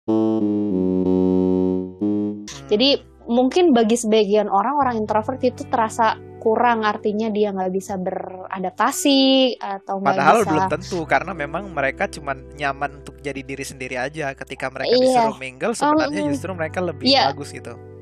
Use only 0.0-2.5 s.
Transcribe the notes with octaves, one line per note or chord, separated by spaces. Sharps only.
A2
G#2
F#2
F#2
G#2